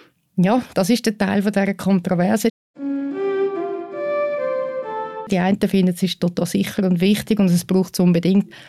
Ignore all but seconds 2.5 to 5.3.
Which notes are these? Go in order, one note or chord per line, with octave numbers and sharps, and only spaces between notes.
C#4
G4
F4
D5
C5
A4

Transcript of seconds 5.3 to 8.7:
Die einen finden, es ist total sicher und wichtig und es braucht es unbedingt.